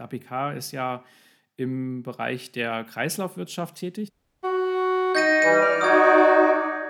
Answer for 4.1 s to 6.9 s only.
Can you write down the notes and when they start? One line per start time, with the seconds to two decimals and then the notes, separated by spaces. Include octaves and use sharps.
4.44 F#4
5.15 D#4 G6 A#6 D#7
5.42 E3 G3 D#7
5.61 D5 F6
5.81 D#4 F#4 D#6 G#6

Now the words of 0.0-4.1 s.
APK ist ja im Bereich der Kreislaufwirtschaft tätig.